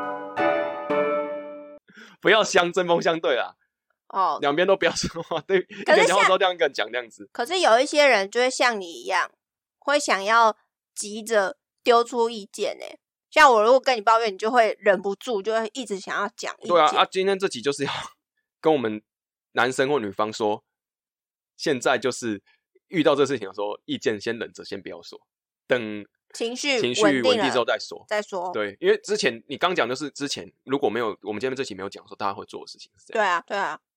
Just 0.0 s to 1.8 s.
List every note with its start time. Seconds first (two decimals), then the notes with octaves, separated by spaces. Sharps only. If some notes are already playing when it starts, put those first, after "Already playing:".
Already playing: D4 G#4 B4 F#5
0.37 E4 G#4 D5 F#5 A5
0.90 D4 A4 D5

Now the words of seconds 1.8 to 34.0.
不要相针锋相对啦，哦，两边都不要说话。对，一可是像个人讲话之后，另外一个人讲这样子。可是有一些人就会像你一样，会想要急着丢出意见呢。像我如果跟你抱怨，你就会忍不住，就会一直想要讲。对啊，啊，今天这集就是要跟我们男生或女方说，现在就是遇到这事情的时候，意见先忍着，先不要说，等情绪情绪稳定之后再说。再说。对，因为之前你刚讲就是之前如果没有我们今天这期没有讲说大家会做的事情是这样对啊，对啊，